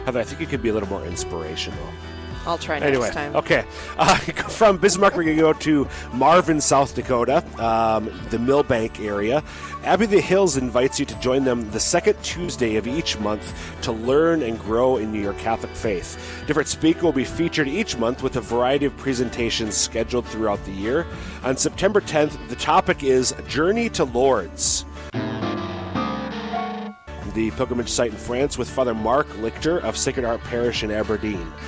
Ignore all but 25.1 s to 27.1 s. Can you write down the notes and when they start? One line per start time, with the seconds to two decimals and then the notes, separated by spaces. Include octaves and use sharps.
25.14 D#2 A2 C3
25.42 G#1 A3 C4 D4 F4 D6
25.57 F#2 E4
25.95 D2 G3 C4 C5 D6 D#6
26.31 G#3 A4 A#4
26.53 F5 F#5 C#6